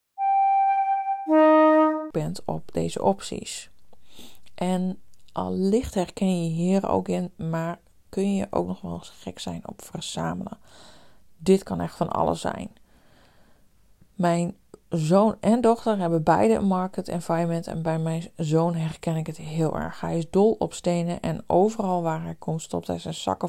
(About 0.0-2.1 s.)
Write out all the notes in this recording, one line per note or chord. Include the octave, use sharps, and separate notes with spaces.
G5
D#4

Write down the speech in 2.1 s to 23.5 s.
bent op deze opties. En allicht herken je hier ook in, maar kun je ook nog wel gek zijn op verzamelen. Dit kan echt van alles zijn. Mijn zoon en dochter hebben beide een market environment. En bij mijn zoon herken ik het heel erg. Hij is dol op stenen en overal waar hij komt stopt hij zijn zakken